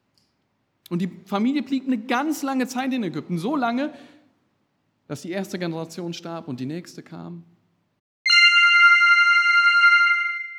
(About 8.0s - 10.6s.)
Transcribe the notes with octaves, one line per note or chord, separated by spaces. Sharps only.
F6 C7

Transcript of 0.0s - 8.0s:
Und die Familie blieb eine ganz lange Zeit in Ägypten, so lange, dass die erste Generation starb und die nächste kam